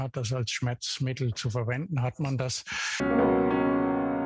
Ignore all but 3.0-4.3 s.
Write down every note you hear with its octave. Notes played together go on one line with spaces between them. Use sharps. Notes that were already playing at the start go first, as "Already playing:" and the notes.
Already playing: C#2 B2 F#3 C#4
A#3
C#2 B2 F#3 B3
C#4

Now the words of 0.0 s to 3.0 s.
hat, das als Schmerzmittel zu verwenden, hat man das